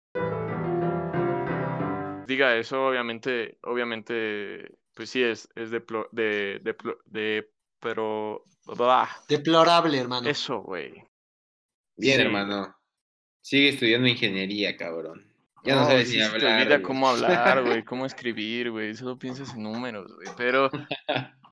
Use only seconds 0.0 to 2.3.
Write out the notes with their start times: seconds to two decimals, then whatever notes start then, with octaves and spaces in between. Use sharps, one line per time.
0.15 A2 E3 G3 B4
0.32 A4
0.48 E2 B2 G3 G4
0.64 F4
0.81 F2 E3 G3
1.13 D2 C3 G3 F4
1.46 D2 C3 E3 G3 G4
1.79 G2 D3 G3